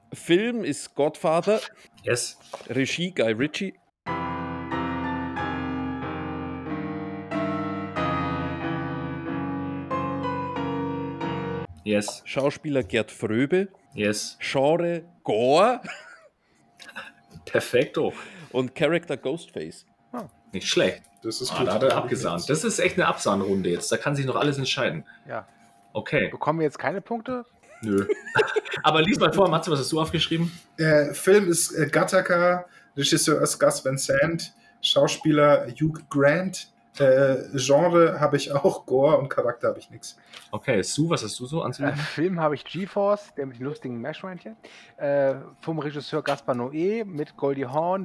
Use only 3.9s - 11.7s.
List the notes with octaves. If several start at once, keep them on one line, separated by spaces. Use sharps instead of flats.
F2 C3 E3 B5 B6
F2 C3 E3 A#5 A#6
A5 A6
F2 C3 D#3 G#5 G#6
F2 C3 D#3
G2 D#3
G2 D#3 E5 E6
F2 C#3 E3 D#5 D#6
F2 C#3 E3
F#2 C#3 E3
F#2 C#3 E3 C5 C6
B4 B5
F#2 C#3 E3 A#4 A#5
F#2 C#3 E3 A#4 A#5